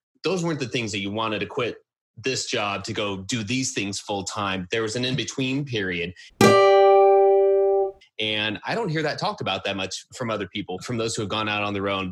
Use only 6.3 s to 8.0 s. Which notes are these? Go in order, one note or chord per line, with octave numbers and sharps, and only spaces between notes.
G4 D5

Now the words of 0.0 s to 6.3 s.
those weren't the things that you wanted to quit this job to go do these things full time. There was an in between period.